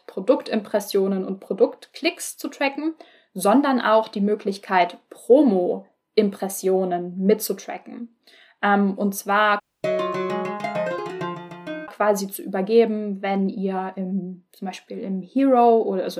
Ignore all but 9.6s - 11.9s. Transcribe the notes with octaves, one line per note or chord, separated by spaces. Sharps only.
F#3 D#5
F4
F#3
G#3
G#3
G#3 F5
F3 D#5
F4 C5
G#4
F3 F#4
F3
F3
F3
D#4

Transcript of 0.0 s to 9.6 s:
Produktimpressionen und Produktklicks zu tracken, sondern auch die Möglichkeit, Promo-Impressionen mitzutracken. Ähm, und zwar